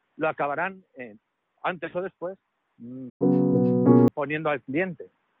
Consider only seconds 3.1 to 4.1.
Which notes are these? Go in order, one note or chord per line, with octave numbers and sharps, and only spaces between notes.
C#3 F#3 B3
B2 F#3 B3
B2 A#3 C#4 F4 G#4